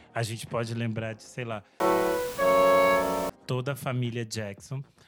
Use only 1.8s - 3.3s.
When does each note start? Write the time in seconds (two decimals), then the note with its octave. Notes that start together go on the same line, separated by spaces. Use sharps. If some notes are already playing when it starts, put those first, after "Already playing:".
Already playing: A2 F#3 A3 B4
2.36 F#2 F3 A3 C#5
2.98 D5